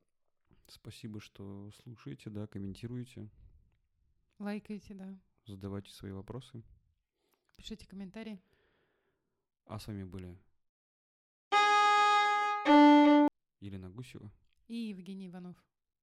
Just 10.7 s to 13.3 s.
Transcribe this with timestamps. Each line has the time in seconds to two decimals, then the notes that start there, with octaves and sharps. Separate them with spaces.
11.52 G#4
12.65 D4